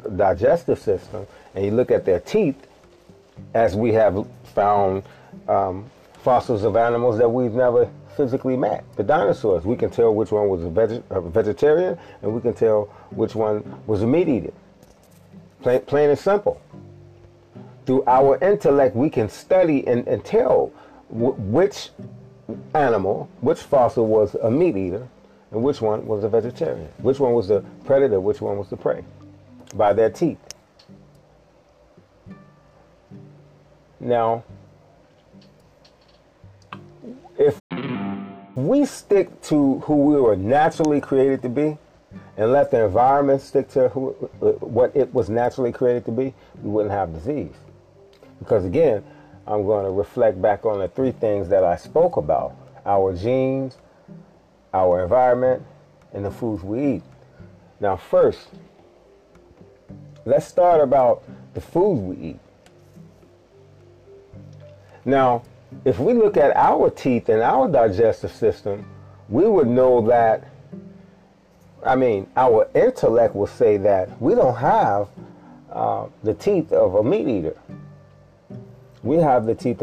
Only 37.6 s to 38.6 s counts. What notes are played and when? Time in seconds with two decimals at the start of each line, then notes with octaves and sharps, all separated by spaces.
37.72 F2
37.77 B2
37.83 C#3
37.88 B2
37.94 G2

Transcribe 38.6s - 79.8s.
we stick to who we were naturally created to be, and let the environment stick to who, what it was naturally created to be, we wouldn't have disease. Because again, I'm going to reflect back on the three things that I spoke about our genes, our environment, and the foods we eat. Now, first, let's start about the foods we eat. Now, if we look at our teeth and our digestive system, we would know that, I mean, our intellect will say that we don't have uh, the teeth of a meat eater. We have the teeth